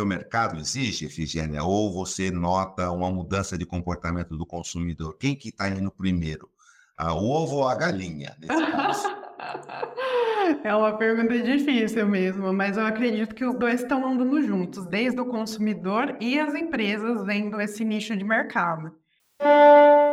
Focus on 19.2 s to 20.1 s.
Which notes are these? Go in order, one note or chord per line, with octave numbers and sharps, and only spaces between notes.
D4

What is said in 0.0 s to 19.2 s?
o mercado exige, Efigênia, ou você nota uma mudança de comportamento do consumidor. Quem que está indo primeiro? A ovo ou a galinha? É uma pergunta difícil mesmo, mas eu acredito que os dois estão andando juntos, desde o consumidor e as empresas vendo esse nicho de mercado.